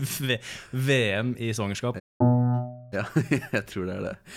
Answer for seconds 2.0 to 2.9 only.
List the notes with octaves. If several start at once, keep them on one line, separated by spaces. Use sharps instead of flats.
B2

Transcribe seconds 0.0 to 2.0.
VM i svangerskap.